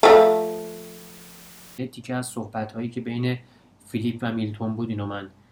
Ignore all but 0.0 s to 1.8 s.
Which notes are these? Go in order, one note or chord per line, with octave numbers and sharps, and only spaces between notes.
F3 A3